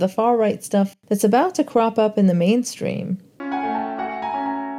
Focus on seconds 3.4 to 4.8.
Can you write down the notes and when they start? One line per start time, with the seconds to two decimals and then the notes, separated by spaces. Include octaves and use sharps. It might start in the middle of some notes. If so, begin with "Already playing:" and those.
Already playing: C#4 F4
3.51 F#5 G#5
3.63 A3
3.75 G5 A5
3.98 F#4 F#5 G#5
4.22 G#5 A#5
4.34 C#4
4.46 G#5 A#5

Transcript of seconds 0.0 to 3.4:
the far right stuff that's about to crop up in the mainstream.